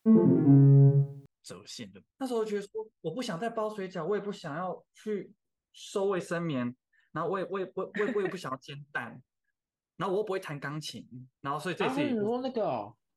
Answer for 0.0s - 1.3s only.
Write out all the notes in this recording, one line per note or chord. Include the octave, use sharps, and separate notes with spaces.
A3
F3
C3
D#3
C#3